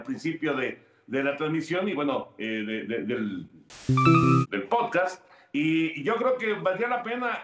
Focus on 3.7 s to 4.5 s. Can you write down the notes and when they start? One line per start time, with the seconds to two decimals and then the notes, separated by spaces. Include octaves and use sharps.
3.89 C3
3.97 D6
4.05 E3 E6
4.14 D#6
4.23 C3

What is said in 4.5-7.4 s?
podcast. Y, yo creo que valdría la pena